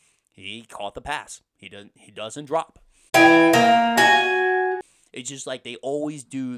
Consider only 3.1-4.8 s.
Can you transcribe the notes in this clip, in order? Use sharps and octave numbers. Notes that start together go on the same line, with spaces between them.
E3 G5 G#5
A#3
F#4 G#5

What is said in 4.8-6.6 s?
It's just like they always do